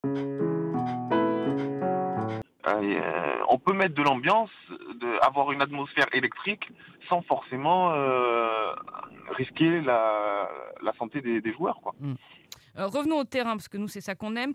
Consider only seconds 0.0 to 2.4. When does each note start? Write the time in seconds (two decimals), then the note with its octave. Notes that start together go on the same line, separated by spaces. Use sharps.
0.04 C#3
0.39 E3 G#3
0.74 B2
1.10 A3 E4 B4
1.46 C#3
1.81 F#3 C#4
2.17 A2